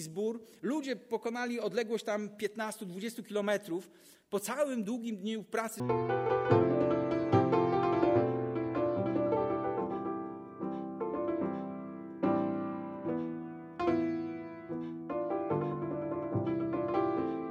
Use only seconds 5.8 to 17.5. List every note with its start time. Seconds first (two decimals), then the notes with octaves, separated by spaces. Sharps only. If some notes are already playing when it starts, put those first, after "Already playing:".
Already playing: B2 B3
5.89 F4 A4
6.09 G4 B4
6.26 A4
6.29 G4 B4
6.45 B4
6.50 C3 F3 A3 C4 F4 A4
6.61 E4
6.70 D4
6.81 D4
6.91 E4
7.11 E4
7.32 C3 F3 C4 E4 G4
7.52 F4 A4
7.72 G4
7.83 F4
7.92 E4
8.02 D4 F4
8.14 B2 A3 C4
8.55 E4
8.75 D4 F4
8.96 B2 G3 C4
9.06 E4
9.16 D4
9.26 E4
9.32 A4
9.36 E4 G4
9.50 E4 G4
9.63 G4 B4
9.77 E3 G3 C4 F4 A4
9.91 E4 G4
10.05 E4 G4
10.59 E3 G3 C4
11.00 F4 A4
11.14 D4 F4
11.28 E4
11.41 E3 G3 C4
12.23 A2 E3 G3 C4 D4
13.05 E3 B3
13.79 F4
13.87 A2 E3 B3 E4
14.69 E3 B3
15.10 D4 F4
15.30 E4 G4
15.50 D3 G3 B3 F4 A4
15.60 F4 A4
15.71 D4 F4
15.82 E4
15.91 D4
16.02 E4
16.11 D4 F4
16.22 E4
16.32 C3 E3 G3 D4 F4
16.47 E4
16.60 E4
16.73 D4 F4
16.88 F4
16.94 E4 G4
17.15 E3 A3 C4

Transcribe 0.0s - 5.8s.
zbór. Ludzie pokonali odległość tam 15-20 kilometrów po całym długim dniu pracy,